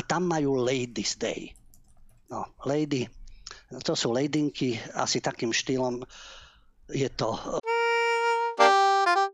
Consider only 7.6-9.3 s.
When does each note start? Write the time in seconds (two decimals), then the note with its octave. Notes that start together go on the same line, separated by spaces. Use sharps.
7.66 A#4
8.59 A#3 D4 G4
9.06 F4
9.15 G4